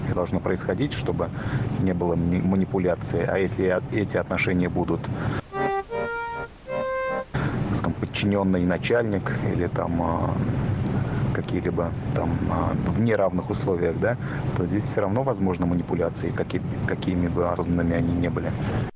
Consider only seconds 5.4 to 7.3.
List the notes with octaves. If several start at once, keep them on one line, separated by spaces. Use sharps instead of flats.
D#2 C#3 G3 G4
D#2 C#3 G3 A#4
D#2 C#3 G3
D#2 C#3 G3 C5
D#2 D#3 G3 C4